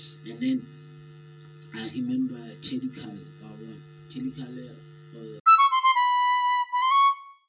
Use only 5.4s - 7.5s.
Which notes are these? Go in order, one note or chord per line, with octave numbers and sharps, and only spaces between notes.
E6
C#6
C6
C6
B5
B5
C6
C#6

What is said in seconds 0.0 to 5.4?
and then I remember Kal, uh, Teddy Kal uh,